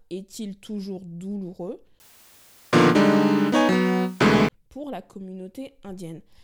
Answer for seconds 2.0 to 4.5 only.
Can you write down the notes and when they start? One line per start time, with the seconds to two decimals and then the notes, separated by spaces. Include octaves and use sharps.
2.73 A#2 D3 D#3 F3 A#3 B3
2.95 D3 G3 G#3 D4 D#4
3.52 B3 D#4 C#5 G#5
3.69 F#3 B3
4.20 C2 B2 D3 E3 G#3 A3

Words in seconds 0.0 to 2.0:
est-il toujours douloureux